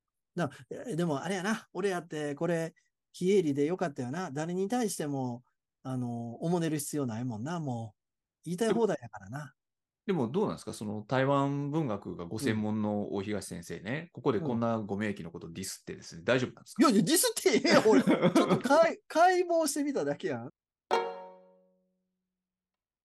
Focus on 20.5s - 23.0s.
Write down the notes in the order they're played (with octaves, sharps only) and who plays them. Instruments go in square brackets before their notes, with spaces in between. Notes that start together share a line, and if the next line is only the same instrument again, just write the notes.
[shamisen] F#3 A#4 C#5